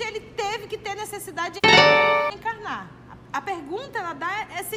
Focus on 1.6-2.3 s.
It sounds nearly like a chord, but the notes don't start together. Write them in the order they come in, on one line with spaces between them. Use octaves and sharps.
A4 A#5 F#5 D5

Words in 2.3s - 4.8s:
de encarnar. A pergunta ela dá é se